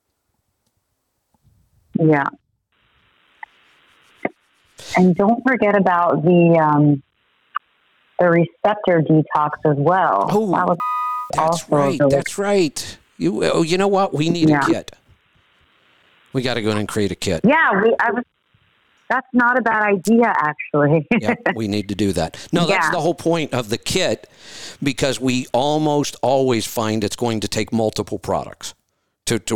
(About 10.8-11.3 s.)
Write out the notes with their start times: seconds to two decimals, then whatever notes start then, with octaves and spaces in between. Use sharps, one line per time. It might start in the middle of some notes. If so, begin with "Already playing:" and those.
Already playing: B5 D#6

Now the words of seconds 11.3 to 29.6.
that's right. That's right. You, oh, you know what? We need yeah. a kit. We got to go in and create a kit. Yeah, we. I was. That's not a bad idea, actually. yeah, we need to do that. No, that's yeah. the whole point of the kit, because we almost always find it's going to take multiple products to, to